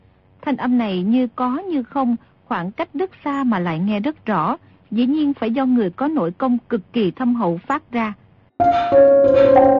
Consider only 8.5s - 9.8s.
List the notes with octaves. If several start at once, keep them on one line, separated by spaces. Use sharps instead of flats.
F5
C#5
C5
C#5
C5
G5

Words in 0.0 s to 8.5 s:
Thanh âm này như có như không, khoảng cách rất xa mà lại nghe rất rõ, dĩ nhiên phải do người có nội công cực kỳ thâm hậu phát ra.